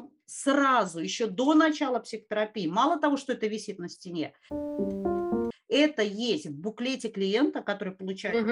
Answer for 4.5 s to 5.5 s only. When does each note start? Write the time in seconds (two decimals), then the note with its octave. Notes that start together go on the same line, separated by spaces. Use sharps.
4.51 D4
4.79 G3
5.05 F4
5.32 A#3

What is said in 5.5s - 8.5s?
это есть в буклете клиента, который получает угу.